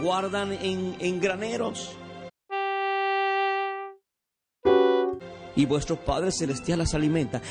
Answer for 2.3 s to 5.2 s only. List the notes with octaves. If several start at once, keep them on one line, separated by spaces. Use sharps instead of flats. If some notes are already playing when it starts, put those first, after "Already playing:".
G4
C#4 F#4 G4 B4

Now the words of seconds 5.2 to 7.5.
y vuestro Padre Celestial las alimenta.